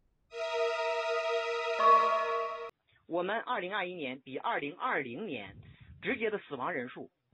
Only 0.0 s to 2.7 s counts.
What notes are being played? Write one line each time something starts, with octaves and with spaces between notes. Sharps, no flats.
A#4 E5 D#6
D#5 C#6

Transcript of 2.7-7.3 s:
我们二零二一年比二零二零年直接的死亡人数